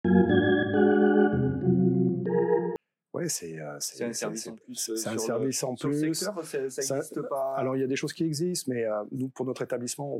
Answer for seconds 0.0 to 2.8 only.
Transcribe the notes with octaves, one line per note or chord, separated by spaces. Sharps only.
F#2 F#3 A#3 F4 G#5
G#2 D4 F#4 G#6
G#3 D4 F#4 G#4 F#5
F2 C3
C3 F3 F#3
F3 G#4 A#4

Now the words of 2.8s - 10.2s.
ouais, c'est euh, C'est un service c'est- en plus. euh, c'est un le- service en sur le plus. secteur, ça, ça Ça- existe pas. Alors il y a des choses qui existent, mais euh, nous pour notre établissement, on